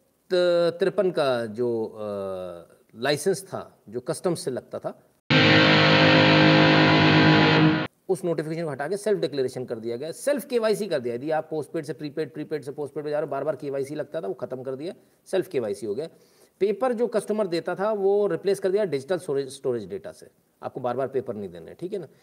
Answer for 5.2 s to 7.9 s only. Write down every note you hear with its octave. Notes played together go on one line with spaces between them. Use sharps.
D#3 C4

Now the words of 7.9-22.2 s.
उस नोटिफिकेशन को हटा के सेल्फ डिक्लेरेशन कर दिया गया। सेल्फ केवाईसी कर दिया। यदि आप पोस्टपेड से प्रीपेड प्रीपेड से पोस्टपेड पे जा रहे हो बार बार केवाईसी लगता था, वो खत्म कर दिया। सेल्फ केवाईसी हो गया। पेपर जो कस्टमर देता था, वो रिप्लेस कर दिया डिजिटल स्टोरेज डेटा से। आपको बार बार पेपर नहीं देने ठीक है ना?